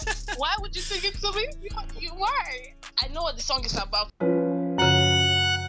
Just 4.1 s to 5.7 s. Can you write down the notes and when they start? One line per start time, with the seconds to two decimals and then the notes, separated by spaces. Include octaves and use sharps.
4.20 F3 C#4 B4
4.78 F#2 C#3 F#5 F#6